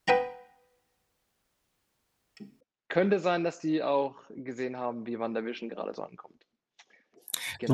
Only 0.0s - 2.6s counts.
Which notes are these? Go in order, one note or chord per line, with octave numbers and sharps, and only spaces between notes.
B3 B4 G5 A#5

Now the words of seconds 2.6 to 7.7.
Könnte sein, dass die auch gesehen haben, wie WandaVision gerade so ankommt. Genau.